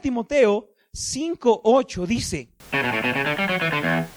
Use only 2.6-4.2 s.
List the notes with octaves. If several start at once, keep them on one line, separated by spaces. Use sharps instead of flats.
C#3
B2
A2
B2
C#3
D3
G3
F#3
E3
D3
E2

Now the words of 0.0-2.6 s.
Timoteo 5:8 dice,